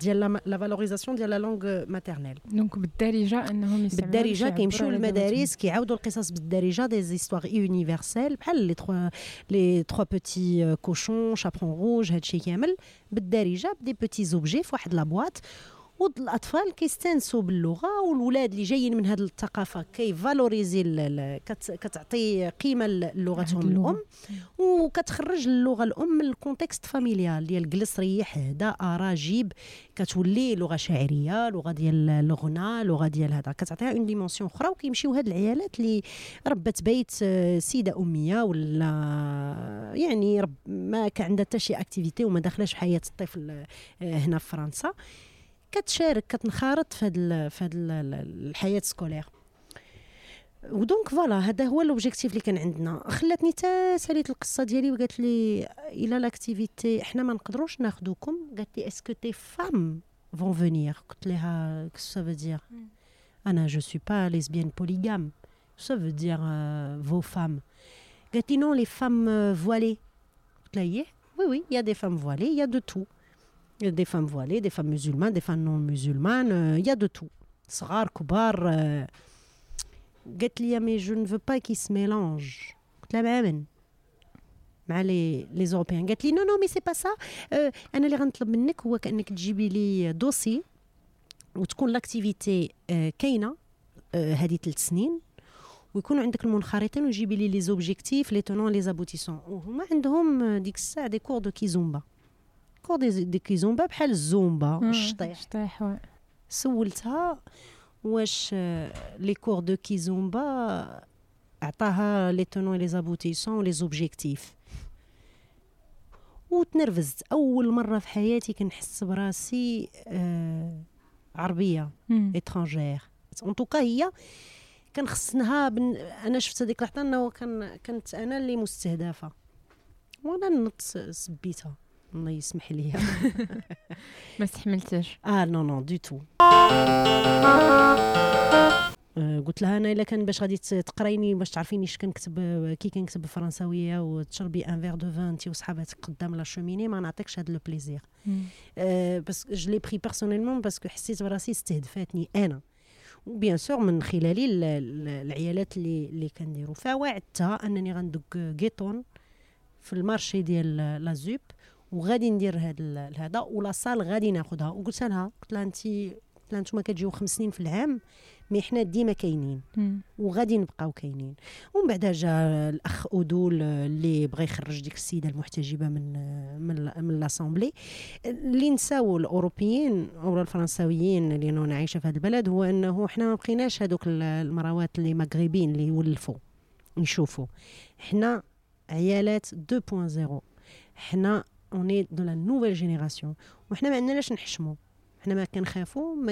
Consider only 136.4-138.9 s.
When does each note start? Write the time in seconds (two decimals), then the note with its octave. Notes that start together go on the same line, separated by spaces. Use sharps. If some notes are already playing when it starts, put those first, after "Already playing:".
Already playing: F4
136.51 A3
136.69 C3
136.87 C3
137.05 A3
137.24 C3
137.43 A2 C#4
137.55 D#4
137.61 A2
137.68 C#4
137.79 A2
137.97 A2
138.15 F3
138.33 A2
138.52 D#4 F4
138.70 F4